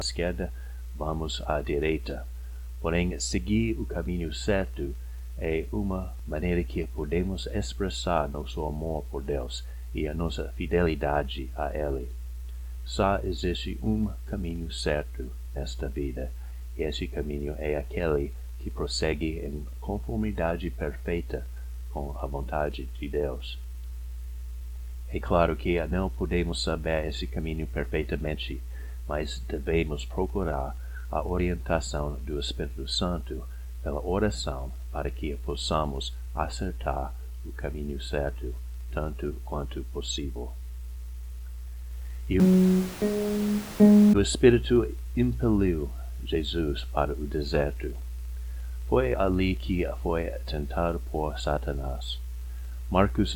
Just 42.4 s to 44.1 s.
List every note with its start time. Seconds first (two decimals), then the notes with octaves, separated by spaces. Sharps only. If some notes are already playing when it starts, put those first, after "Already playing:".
Already playing: F#3
43.02 G#3
43.80 G#3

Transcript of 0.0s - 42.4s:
esquerda, vamos à direita. Porém, seguir o caminho certo é uma maneira que podemos expressar nosso amor por Deus e a nossa fidelidade a Ele. Só existe um caminho certo nesta vida, e esse caminho é aquele que prossegue em conformidade perfeita com a vontade de Deus. É claro que não podemos saber esse caminho perfeitamente, mas devemos procurar a orientação do Espírito Santo pela oração para que possamos acertar o caminho certo, tanto quanto possível. E